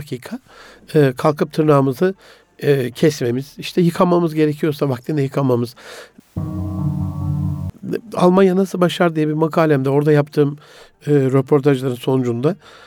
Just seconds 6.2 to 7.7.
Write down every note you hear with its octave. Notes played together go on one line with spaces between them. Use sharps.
F#2 D#3
F#2
D3
F#2
D3
F#2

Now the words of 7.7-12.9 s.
Almanya nasıl başar diye bir makalemde orada yaptığım e, röportajların sonucunda